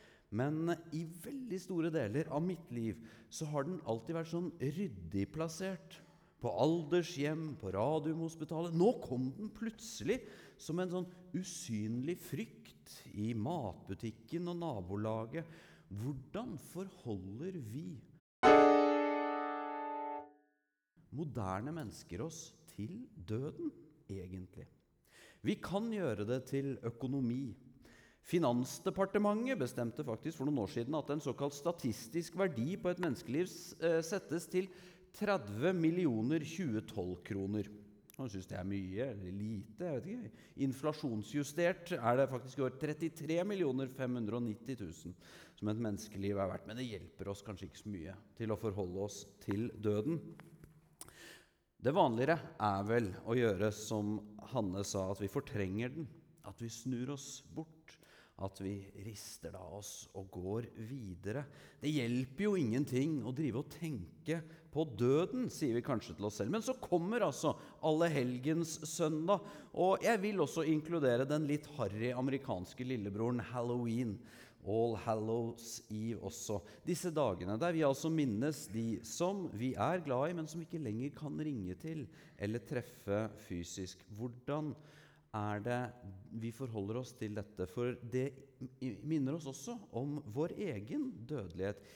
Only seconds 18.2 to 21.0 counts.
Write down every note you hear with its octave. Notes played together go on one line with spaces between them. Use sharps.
D4 G#4 A4 D#5 F#5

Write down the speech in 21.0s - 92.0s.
moderne mennesker oss til døden, egentlig? Vi kan gjøre det til økonomi. Finansdepartementet bestemte faktisk for noen år siden at en såkalt statistisk verdi på et menneskeliv eh, settes til 30 millioner 2012-kroner. Man syns det er mye eller lite. jeg vet ikke. Inflasjonsjustert er det faktisk i år 33 590 000 som et menneskeliv er verdt. Men det hjelper oss kanskje ikke så mye til å forholde oss til døden. Det vanligere er vel å gjøre som Hanne sa, at vi fortrenger den. At vi snur oss bort at vi rister av oss og går videre. Det hjelper jo ingenting å drive og tenke på døden, sier vi kanskje til oss selv. Men så kommer altså allehelgenssøndag, og jeg vil også inkludere den litt harry amerikanske lillebroren halloween. All Hallows Eve også. Disse dagene der vi altså minnes de som vi er glad i, men som vi ikke lenger kan ringe til eller treffe fysisk. Hvordan er det vi forholder oss til dette? For det minner oss også om vår egen dødelighet.